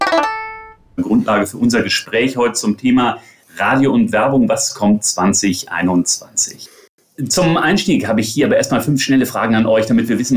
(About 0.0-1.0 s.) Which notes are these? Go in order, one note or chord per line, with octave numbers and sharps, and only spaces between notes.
G4
F#4
E4
D4
A4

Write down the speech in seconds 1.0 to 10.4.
Grundlage für unser Gespräch heute zum Thema Radio und Werbung. Was kommt 2021? Zum Einstieg habe ich hier aber erstmal fünf schnelle Fragen an euch, damit wir wissen,